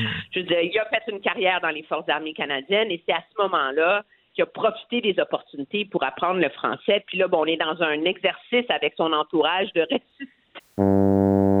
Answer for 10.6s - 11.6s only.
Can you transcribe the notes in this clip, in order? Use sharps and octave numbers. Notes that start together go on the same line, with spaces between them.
G2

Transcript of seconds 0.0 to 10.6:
Je veux dire, il a fait une carrière dans les forces armées canadiennes et c'est à ce moment-là qu'il a profité des opportunités pour apprendre le français. Puis là, bon, on est dans un exercice avec son entourage de ressusciter